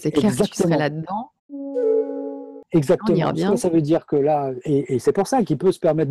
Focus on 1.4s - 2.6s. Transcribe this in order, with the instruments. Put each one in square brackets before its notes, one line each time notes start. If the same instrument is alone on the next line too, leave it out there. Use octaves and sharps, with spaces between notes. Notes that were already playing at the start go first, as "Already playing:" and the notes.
[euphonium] C#4
[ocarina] B4
A4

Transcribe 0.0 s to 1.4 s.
c'est clair Exactement. que tu serais là-dedans.